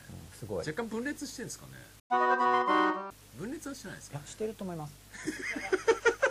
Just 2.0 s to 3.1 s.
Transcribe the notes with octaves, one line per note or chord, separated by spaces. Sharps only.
B3 F#4 F#5
D#5
C5
B3 F#4 B5
C6
G3 D#4 F#4 C6
G3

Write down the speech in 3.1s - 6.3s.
分裂はしてないですかやしてると思います、